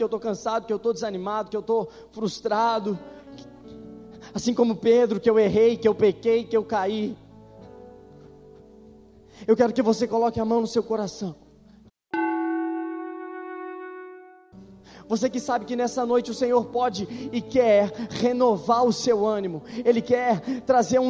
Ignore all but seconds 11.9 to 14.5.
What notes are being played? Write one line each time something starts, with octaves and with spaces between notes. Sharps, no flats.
E4 F#4